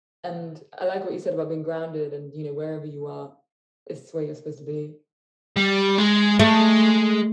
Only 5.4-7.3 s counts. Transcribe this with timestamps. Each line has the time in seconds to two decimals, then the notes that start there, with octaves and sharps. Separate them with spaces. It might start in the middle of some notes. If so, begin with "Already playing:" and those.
5.56 G3
5.98 G#3
6.40 G#3 A3